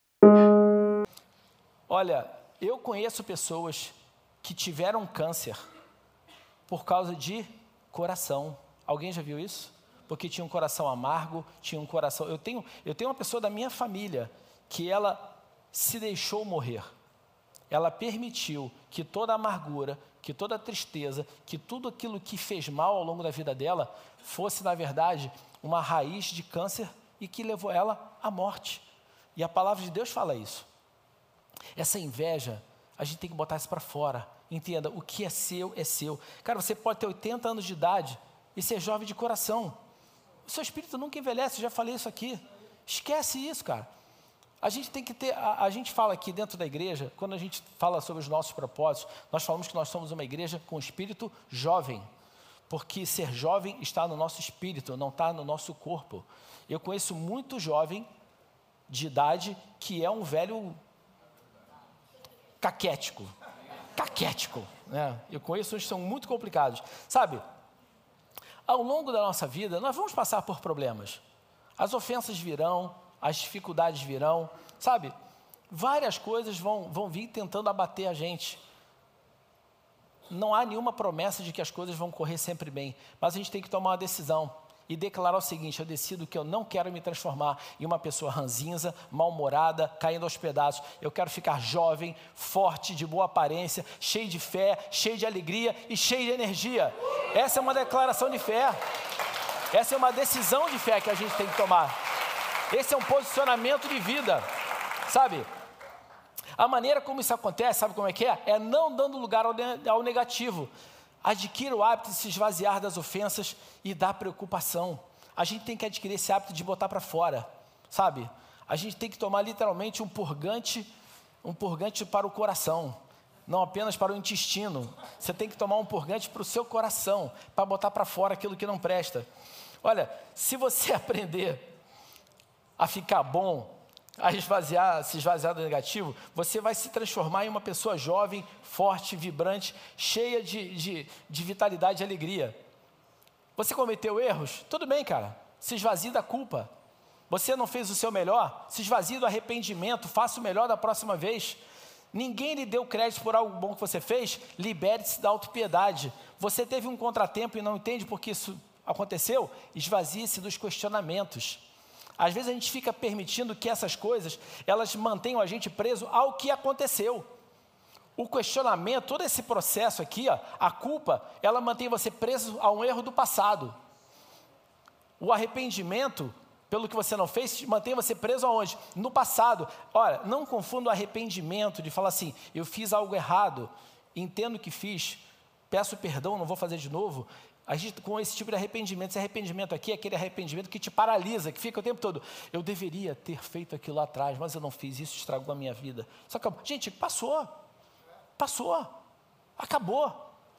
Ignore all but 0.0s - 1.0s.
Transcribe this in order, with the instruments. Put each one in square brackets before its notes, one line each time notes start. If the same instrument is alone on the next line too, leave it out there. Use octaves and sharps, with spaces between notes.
[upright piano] G#3